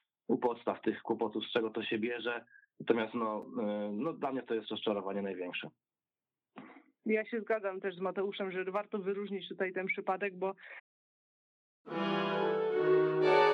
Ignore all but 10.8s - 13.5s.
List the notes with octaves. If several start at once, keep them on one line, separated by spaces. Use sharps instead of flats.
E3 G3 F4 F#5 G#5
A4
D#3 F#4
G#4 A#4 C#5 D5 F#5 A5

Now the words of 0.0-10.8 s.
u podstaw tych kłopotów, z czego to się bierze. Natomiast no, e, no dla mnie to jest rozczarowanie największe. Ja się zgadzam też z Mateuszem, że warto wyróżnić tutaj ten przypadek, bo